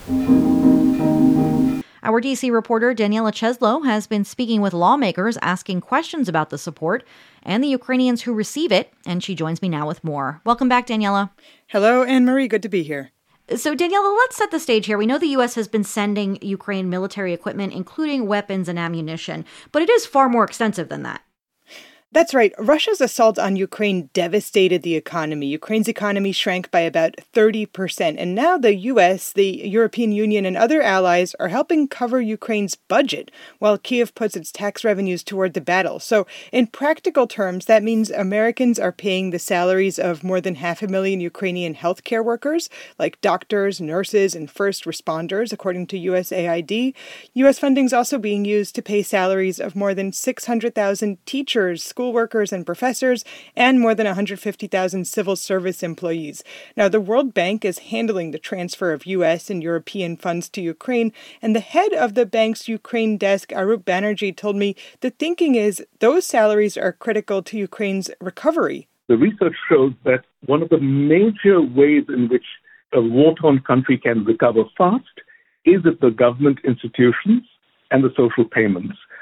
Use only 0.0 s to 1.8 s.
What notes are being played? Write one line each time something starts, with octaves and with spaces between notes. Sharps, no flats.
F2
C3 F3 A#3 D#4
F2
C3 F3 A#3 D#4
C3
D#3 A#3 D#4
C3
D#3 A#3 D#4
C3